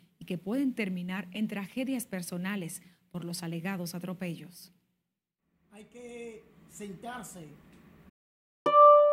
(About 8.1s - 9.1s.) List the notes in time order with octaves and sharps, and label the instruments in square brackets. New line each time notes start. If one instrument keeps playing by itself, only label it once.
[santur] D5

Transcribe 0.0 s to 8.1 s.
y que pueden terminar en tragedias personales por los alegados atropellos. Hay que sentarse